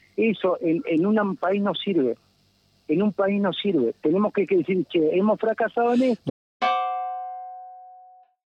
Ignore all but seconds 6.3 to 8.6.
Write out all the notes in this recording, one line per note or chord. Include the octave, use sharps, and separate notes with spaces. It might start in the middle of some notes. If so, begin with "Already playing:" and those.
C5 F#5 D6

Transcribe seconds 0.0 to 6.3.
Eso en, en un país no sirve. En un país no sirve. Tenemos que, decir que hemos fracasado en esto.